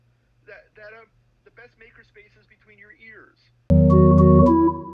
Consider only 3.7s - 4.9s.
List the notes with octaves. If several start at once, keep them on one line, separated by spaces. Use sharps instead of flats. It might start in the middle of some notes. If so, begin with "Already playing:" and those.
Already playing: E2 D#3 F#3
F#4
F#4
E4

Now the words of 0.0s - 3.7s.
that that um, the best makerspace is between your ears.